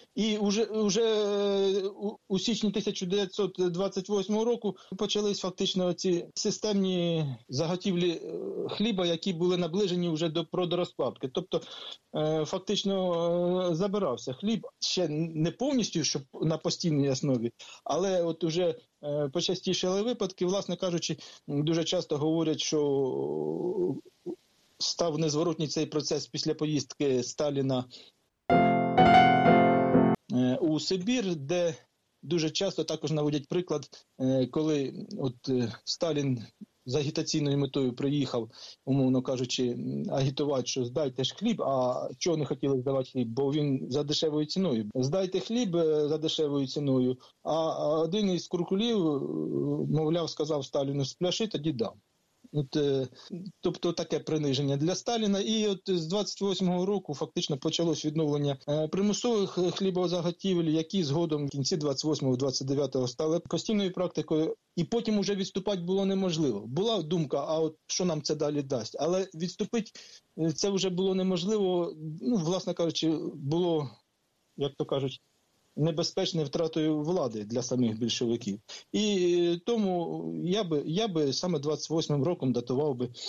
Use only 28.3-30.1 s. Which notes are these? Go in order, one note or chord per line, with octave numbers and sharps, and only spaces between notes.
C3 F3 A3 F5
C3 F3 A3 F#5
F5
F#5
C3 F3 A3 F5
C3 F3 A3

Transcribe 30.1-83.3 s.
у Сибір, де дуже часто також наводять приклад, е, коли от е, Сталін з агітаційною метою приїхав, умовно кажучи, агітувати, що здайте ж хліб. А чого не хотіли здавати хліб? Бо він за дешевою ціною. Здайте хліб е, за дешевою ціною. А один із куркулів, е, мовляв, сказав Сталіну спляши, тоді дам. От, е, Тобто таке приниження для Сталіна. І от з 28-го року фактично почалось відновлення е, примусових хлібозаготівель, які згодом в кінці 28-29 стали постійною практикою. І потім уже відступати було неможливо. Була думка, а от що нам це далі дасть, але відступити е, це вже було неможливо. Ну, власне кажучи, було, як то кажуть, небезпечною втратою влади для самих більшовиків. І е, тому я би я би саме 28-м роком датував би